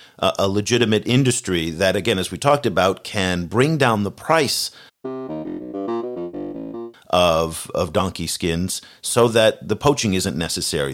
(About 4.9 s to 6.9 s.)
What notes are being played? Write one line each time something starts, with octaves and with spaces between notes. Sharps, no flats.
C3
D#2
F1
B1
G2
A#2
B2
F2
G1
A1
A#2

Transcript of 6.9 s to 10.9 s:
of, of donkey skins so that the poaching isn't necessary.